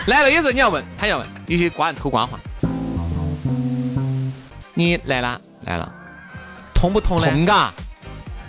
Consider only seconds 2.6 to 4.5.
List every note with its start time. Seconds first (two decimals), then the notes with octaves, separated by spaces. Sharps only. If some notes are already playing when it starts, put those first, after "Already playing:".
2.63 A1 E3 C4
2.96 E2
3.12 E2 D3
3.45 C3 B3
3.96 C3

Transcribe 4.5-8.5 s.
你来了来了，痛不痛呢？痛嘎。